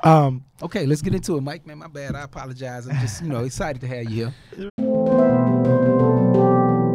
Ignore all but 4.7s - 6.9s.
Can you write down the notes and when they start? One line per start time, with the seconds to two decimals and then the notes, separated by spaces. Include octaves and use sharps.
4.78 A3 C4
4.94 E3
5.06 C5
5.12 B3
5.18 E5
5.29 B2
5.46 G3 B3
5.64 C3 C5
5.82 G3 B3
5.99 B2 A4
6.17 F#3 C4
6.34 E3 G4
6.51 B3
6.69 E3